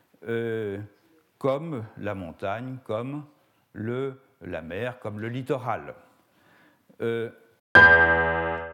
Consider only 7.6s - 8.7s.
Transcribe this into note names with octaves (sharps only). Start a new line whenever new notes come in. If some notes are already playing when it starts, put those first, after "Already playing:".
E2 G6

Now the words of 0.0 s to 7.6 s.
euh, comme la montagne, comme le, la mer, comme le littoral. Euh,